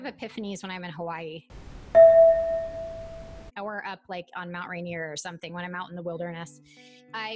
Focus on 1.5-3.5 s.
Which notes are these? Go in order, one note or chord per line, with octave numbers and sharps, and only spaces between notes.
E5